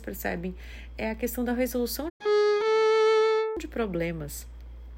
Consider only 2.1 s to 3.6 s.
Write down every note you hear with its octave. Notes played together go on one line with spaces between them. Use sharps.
G#4
A4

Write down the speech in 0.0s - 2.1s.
percebem, é a questão da resolução